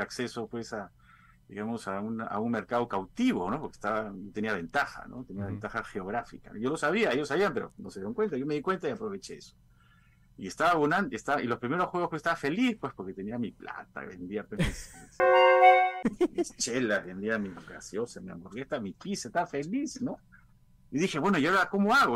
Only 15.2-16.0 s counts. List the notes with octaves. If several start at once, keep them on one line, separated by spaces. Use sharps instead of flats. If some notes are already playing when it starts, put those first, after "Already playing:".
Already playing: F#4 C5
A#5
F#5